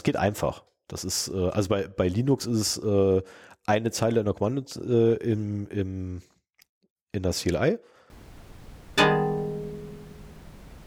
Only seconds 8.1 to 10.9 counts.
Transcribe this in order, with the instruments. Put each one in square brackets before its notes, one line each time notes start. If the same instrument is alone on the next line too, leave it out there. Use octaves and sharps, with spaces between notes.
[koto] D#3 G3 G#3 B3 G#4 A5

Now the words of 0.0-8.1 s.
geht einfach. Das ist, äh, also bei, bei Linux ist es äh, eine Zeile in der Kommando äh, im, im, in der CLI.